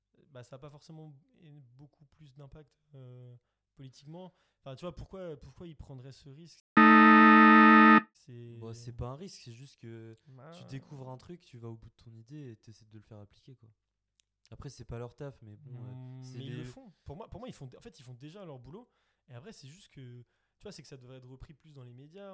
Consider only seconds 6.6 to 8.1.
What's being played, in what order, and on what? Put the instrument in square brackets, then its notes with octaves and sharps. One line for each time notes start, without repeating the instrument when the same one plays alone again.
[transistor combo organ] A3 D#4